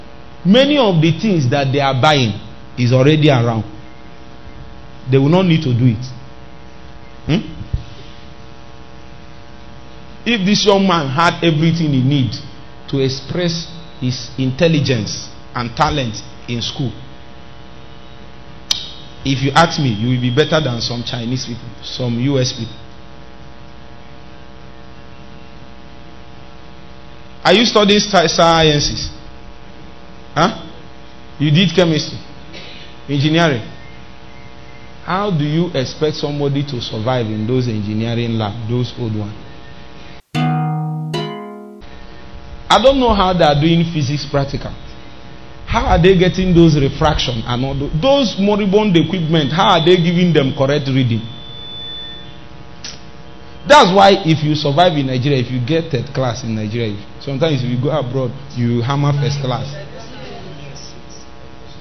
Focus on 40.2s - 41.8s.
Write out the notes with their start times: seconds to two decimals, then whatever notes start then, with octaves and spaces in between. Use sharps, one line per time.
40.35 D#3 B3 F5 D6
41.14 G#3 F4 B5